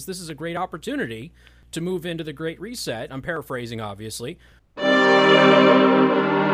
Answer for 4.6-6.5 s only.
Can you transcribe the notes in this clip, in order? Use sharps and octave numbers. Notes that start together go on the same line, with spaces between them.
D#3 G3 C4 D5
D#3 G3 D4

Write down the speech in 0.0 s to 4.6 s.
This is a great opportunity to move into the Great Reset. I'm paraphrasing, obviously.